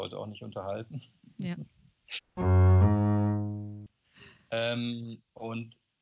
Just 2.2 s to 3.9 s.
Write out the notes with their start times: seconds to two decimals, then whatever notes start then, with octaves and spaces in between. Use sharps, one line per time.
2.37 F#2
2.81 G#2